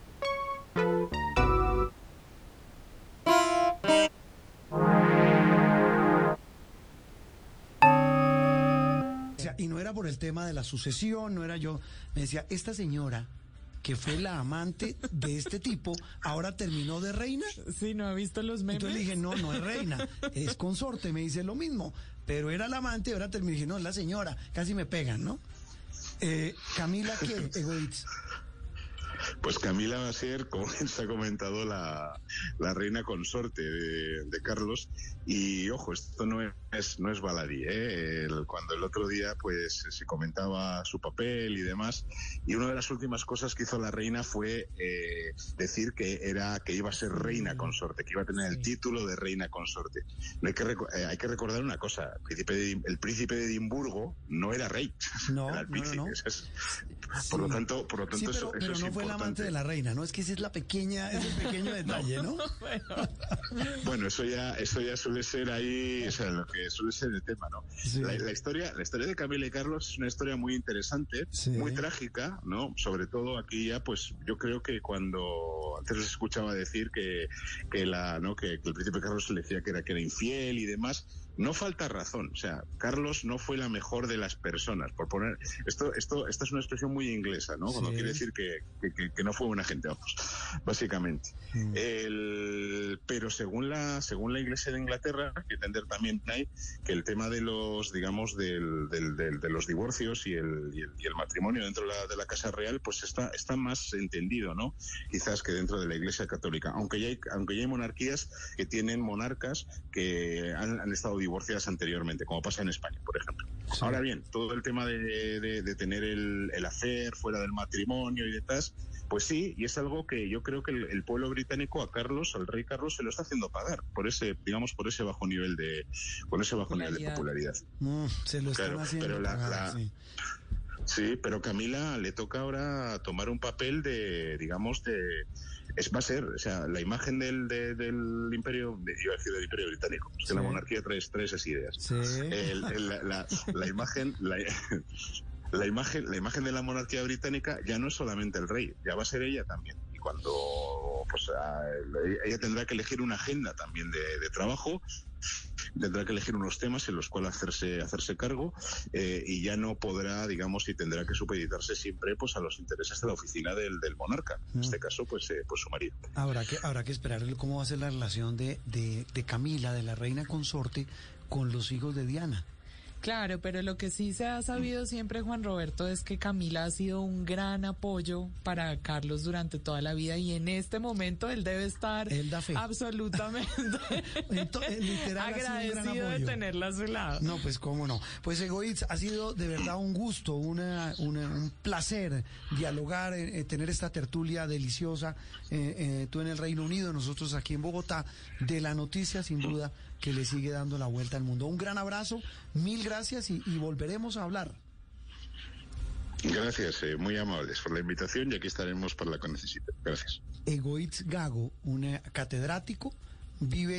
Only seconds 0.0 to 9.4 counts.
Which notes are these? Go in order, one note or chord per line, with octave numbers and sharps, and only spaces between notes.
C#5 C#6
F3 A4 B4
D2 A#5
G1 C2 F#4 B4 D6 E6
E4 F4
G3 D#4
D#3 F3 G#3
D3 C4 C#5 A5 D#6